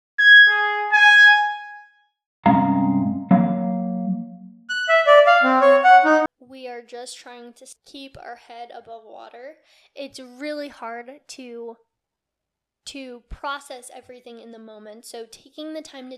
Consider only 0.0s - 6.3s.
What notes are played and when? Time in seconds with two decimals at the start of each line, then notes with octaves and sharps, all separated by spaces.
0.19 G#6
0.49 G#4
0.93 G#5
2.46 G2 C3 G#3 C#4 F5 A#5
3.31 F#3 A#3 F5
4.70 F#6
4.89 E5
5.07 D5
5.27 F5
5.43 C4
5.61 C#5
5.84 F#5
6.05 D#4